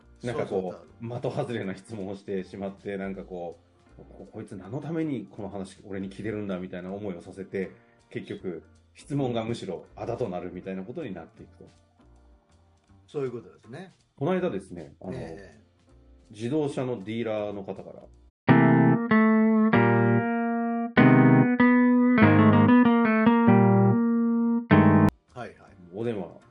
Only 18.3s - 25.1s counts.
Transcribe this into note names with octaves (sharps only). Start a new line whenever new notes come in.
C3 E3 A3 A#3
A3
A#2 G3 A#3
C3 D#3 G#3 B3
B3
A3
G#2 D#3 G#3 A#3
A3
A#3
B3
A#3
A3
A#3
A#2 G3
G2 D#3 G#3 A3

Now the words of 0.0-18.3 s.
なんかこう、的外れな質問をしてしまって、なんかこう、ここいつ何のためにこの話俺に聞いてるんだみたいな思いをさせて、結局、質問がむしろあだとなるみたいなことになっていくと。そういうことですね、この間ですね、あの、え自動車のディーラーの方から